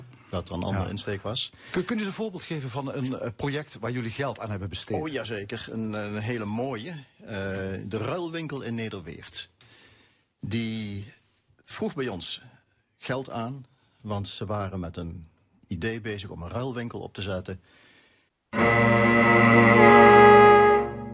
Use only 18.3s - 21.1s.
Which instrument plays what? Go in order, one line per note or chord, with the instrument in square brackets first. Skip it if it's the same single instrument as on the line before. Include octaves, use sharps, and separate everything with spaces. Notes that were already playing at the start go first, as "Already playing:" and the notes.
[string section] C#2 A#2
[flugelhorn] G#4